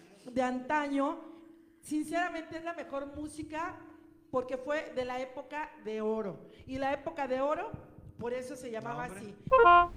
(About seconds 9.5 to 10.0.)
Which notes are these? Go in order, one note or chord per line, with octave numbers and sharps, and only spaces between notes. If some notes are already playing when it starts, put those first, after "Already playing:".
C5
A#4
F4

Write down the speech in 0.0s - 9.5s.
de antaño, sinceramente es la mejor música porque fue de la época de oro. Y la época de oro, por eso se llamaba así.